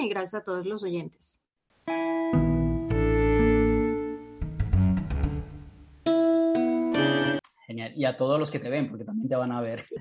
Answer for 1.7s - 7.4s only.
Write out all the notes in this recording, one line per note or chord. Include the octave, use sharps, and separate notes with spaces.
E4 G#5
A#1 D#3 B3
A1 D4 A4
A#3
D#3
G#2
F#2
D#2
C#2
D3
E4
B3
C#3 D4 G#4 D5 G6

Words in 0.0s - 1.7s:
y gracias a todos los oyentes.